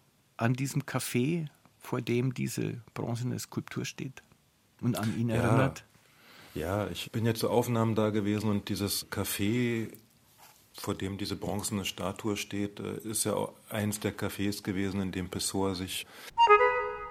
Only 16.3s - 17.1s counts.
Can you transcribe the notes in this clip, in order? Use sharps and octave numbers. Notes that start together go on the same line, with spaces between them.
A#5
G#4
B4